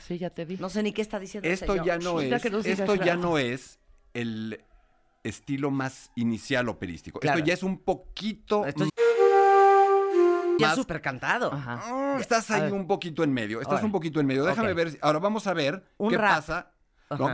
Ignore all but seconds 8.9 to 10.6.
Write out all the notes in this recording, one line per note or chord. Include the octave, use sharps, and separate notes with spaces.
A#4
G4
F4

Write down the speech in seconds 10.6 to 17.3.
ya es súper cantado. Ajá. Ah, estás ahí un poquito en medio. Estás Ahora. un poquito en medio. Déjame Ok. ver. si- Ahora vamos a ver Un qué rap. pasa. No, Ajá.